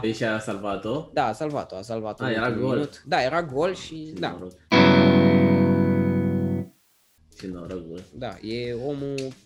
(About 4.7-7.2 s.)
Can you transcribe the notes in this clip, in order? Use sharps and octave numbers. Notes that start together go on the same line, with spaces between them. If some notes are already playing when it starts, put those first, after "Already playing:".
G2 C#3 F3 F#3 B3 E4